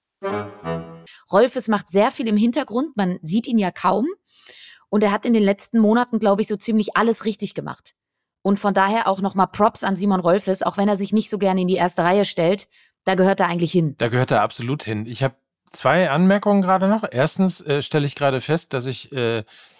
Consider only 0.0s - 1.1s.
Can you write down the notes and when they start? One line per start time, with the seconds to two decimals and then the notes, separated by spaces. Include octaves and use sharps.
0.23 G3
0.29 G#2 G#3
0.64 E2 E3